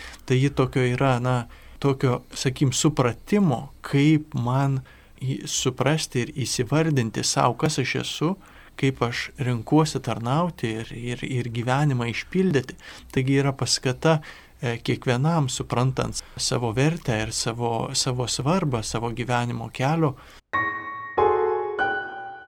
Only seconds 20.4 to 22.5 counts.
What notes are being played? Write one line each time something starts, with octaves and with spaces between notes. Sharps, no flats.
C#6 A#6
F#4 G#4 A4 G#5 C6
G5 F#6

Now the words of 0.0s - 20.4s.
Tai ji tokio yra, na, tokio, sakim, supratimo, kaip man suprasti ir įsivardinti savo, kas aš esu, kaip aš renkuosi tarnauti ir, ir, ir gyvenimą išpildyti. Taigi yra paskata e, kiekvienam suprantant savo vertę ir savo, savo svarbą, savo gyvenimo kelio